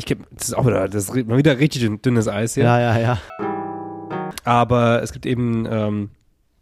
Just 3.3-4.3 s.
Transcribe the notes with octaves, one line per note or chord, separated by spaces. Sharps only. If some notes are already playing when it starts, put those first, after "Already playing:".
Already playing: E5 F#5
G#2 E3 G3
D#3 F#3